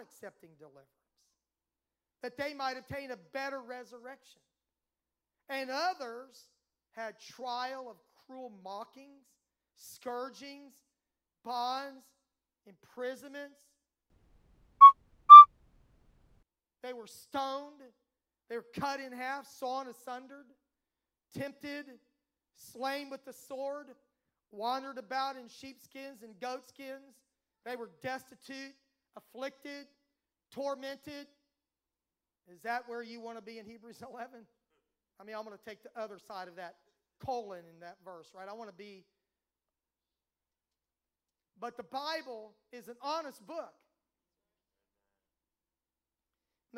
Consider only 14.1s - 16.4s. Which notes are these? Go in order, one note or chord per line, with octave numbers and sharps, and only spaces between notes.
C#6
D6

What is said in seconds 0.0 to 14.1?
accepting deliverance, that they might obtain a better resurrection. And others had trial of cruel mockings, scourgings, bonds, imprisonments.